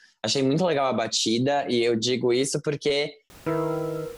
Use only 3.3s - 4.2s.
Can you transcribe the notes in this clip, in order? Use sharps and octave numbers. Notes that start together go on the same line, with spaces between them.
D#3 E4 A#4 B4